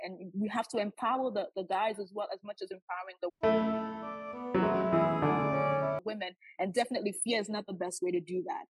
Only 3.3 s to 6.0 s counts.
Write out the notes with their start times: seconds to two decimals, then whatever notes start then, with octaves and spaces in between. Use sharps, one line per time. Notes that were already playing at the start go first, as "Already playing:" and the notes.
3.43 A3 E4
3.72 A4
4.02 D5
4.33 B3
4.54 F#3
4.62 G#3 E4
4.92 E3 G#4
5.21 D3 D5
5.52 C#4
5.82 E4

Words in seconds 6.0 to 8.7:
women. And definitely fear is not the best way to do that.